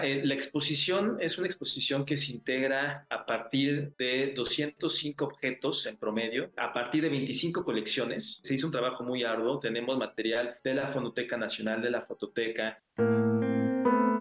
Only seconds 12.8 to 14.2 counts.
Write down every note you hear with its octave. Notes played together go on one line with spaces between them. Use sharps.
A2 A#3
C4
A3 B3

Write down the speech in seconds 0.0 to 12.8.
eh, la exposición es una exposición que se integra a partir de 205 objetos en promedio, a partir de 25 colecciones. Se hizo un trabajo muy arduo. Tenemos material de la Fonoteca Nacional, de la Fototeca,